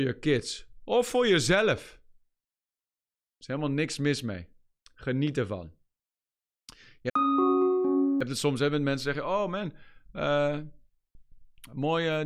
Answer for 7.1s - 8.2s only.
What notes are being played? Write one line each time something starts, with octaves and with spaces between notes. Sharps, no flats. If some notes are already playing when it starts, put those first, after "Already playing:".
C#4 D#6
F#4
F#4
C#4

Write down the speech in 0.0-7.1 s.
je kids. Of voor jezelf. Er is helemaal niks mis mee. Geniet ervan. Je